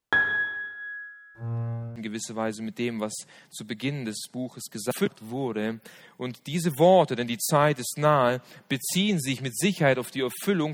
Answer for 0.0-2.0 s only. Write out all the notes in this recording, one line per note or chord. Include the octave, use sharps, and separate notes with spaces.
G#6
A#2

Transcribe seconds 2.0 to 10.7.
in gewisser Weise mit dem, was zu Beginn des Buches gesagt wurde. Und diese Worte, denn die Zeit ist nahe, beziehen sich mit Sicherheit auf die Erfüllung